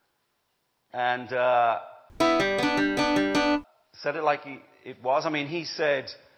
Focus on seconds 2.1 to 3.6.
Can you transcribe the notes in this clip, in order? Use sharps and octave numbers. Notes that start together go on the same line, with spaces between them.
B3 E4
G3
B3 D4
G3
B3 D4
G3
B3 D4